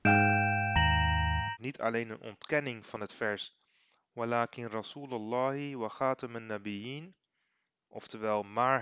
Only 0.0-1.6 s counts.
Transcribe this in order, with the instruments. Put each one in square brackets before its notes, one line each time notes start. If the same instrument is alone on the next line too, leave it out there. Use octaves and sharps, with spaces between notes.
[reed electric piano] G#2 F5 G5 [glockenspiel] G6 D7 E7
[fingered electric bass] D#2 [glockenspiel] A#5 A#6 F#7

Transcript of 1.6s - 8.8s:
niet alleen een ontkenning van het vers Walakin Rasulullahi wa Ghatam Nabiin, oftewel maar